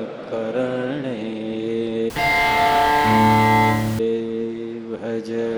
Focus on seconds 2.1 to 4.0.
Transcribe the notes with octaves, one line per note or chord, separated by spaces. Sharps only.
D3 F5
A2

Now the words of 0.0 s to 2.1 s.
કરણે